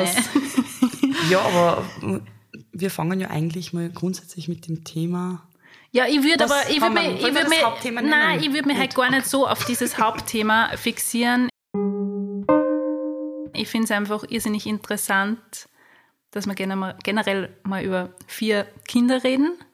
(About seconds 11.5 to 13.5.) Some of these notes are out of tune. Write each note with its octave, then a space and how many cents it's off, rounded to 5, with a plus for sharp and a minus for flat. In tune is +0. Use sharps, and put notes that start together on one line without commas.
G3 +10 G#4 -30
D#4 -40 C5 +0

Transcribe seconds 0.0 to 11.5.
was. Ja, aber wir fangen ja eigentlich mal grundsätzlich mit dem Thema. Ja, ich würde aber, ich würde mich, ich würde Hauptthema nein, ich würde mich halt gar nicht so auf dieses Hauptthema fixieren.